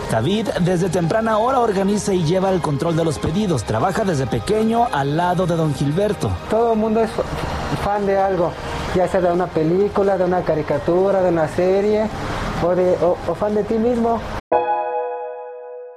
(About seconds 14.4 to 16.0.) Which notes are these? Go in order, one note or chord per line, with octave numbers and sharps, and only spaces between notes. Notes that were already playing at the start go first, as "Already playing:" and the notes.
B4 D#5 F5 G#5